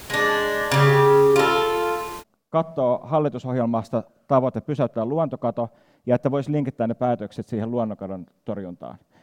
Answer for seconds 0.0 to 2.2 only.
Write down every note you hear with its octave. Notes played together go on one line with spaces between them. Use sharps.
G#3 D4
C#3 G4
F4 A4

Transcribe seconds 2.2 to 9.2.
katsoa hallitusohjelmasta tavoite pysäyttää luontokato, ja että voisi linkittää ne päätökset siihen luonnonkadon torjuntaan.